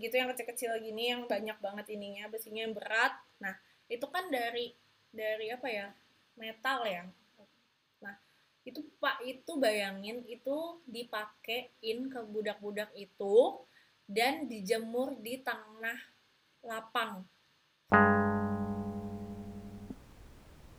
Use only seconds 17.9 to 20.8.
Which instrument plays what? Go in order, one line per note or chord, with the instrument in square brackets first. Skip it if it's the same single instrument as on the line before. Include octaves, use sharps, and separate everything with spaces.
[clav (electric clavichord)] G2 G#3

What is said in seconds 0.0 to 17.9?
gitu yang kecil-kecil gini yang banyak banget ininya besinya yang berat. Nah itu kan dari dari apa ya metal ya. Nah itu pak itu bayangin itu dipakein ke budak-budak itu dan dijemur di tanah lapang.